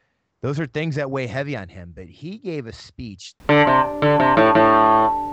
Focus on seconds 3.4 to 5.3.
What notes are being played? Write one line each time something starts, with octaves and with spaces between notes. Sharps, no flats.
D3
C3
D3
C3
A2
A2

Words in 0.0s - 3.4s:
those are things that weigh heavy on him. But he gave a speech.